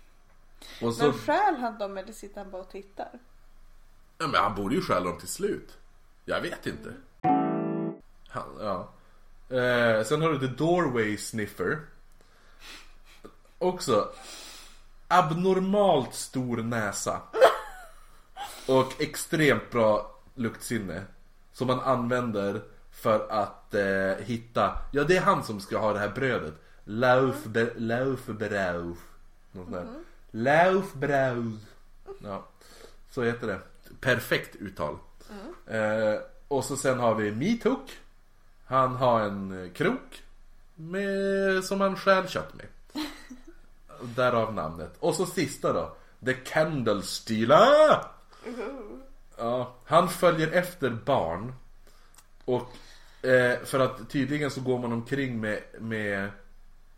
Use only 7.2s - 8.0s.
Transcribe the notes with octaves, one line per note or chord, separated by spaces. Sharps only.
E3 G3 A3 C#4 F#5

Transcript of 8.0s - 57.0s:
Han, ja. eh, sen har du The Doorway Sniffer. Också abnormalt stor näsa. Och extremt bra luktsinne. Som man använder för att eh, hitta, ja det är han som ska ha det här brödet. Laufbe, Laufbrauf. Något sånt där. Laufbrauf. Ja, så heter det. Perfekt uttal. Eh, och så sen har vi Meathook. Han har en krok. Med, som han stjäl kött med. Därav namnet. Och så sista då. The Candle Stealer. Ja, han följer efter barn. Och eh, för att tydligen så går man omkring med, med